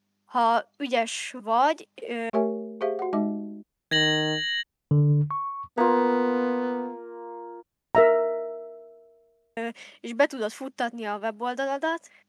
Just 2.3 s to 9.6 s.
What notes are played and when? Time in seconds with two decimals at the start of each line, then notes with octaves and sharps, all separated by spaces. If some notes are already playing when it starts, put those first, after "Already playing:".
2.33 A3 G4 A#4 C#5 E5 G#5
2.81 G4 G#4 C5 E5 F5
2.99 F#4 F#5
3.13 G#3 D#4 E5 D6
3.91 D#3 G#6 A#6 F#7
4.91 D3
5.31 C#6
5.77 A#3 B3 F4
7.95 A#4 E5 A#5